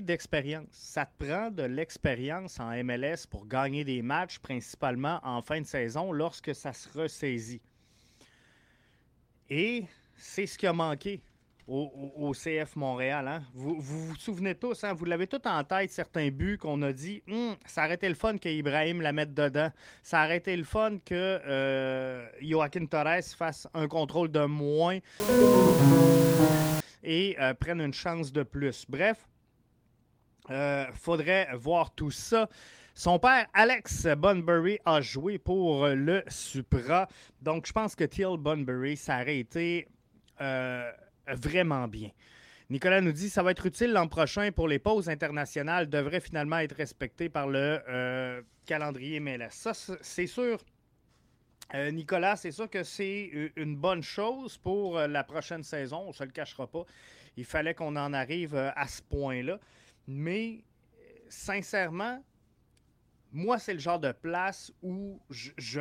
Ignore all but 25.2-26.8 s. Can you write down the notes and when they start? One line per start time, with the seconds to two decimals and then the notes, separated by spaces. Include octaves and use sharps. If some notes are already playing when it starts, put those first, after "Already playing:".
Already playing: G#3
25.28 B3
25.41 G#3
25.54 F#3
25.65 E3
25.79 C#3
25.91 E3
26.39 D#3